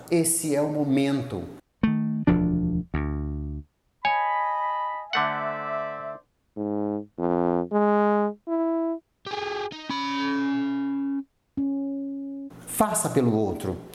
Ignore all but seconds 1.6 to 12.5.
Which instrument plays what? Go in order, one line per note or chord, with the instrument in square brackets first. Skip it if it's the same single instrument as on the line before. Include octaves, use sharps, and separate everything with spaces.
[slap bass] D#3 A3
E1 D2 F3 D4
D2
[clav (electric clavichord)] C#5 [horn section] D#5 A5 B5 [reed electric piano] G#5
[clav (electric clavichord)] D3 A3 F#5 [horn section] C5 D5 E5
[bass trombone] G#2
F2
G#3
E4
[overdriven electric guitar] G4 G#4
D#4
C#4 B5
[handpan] C#4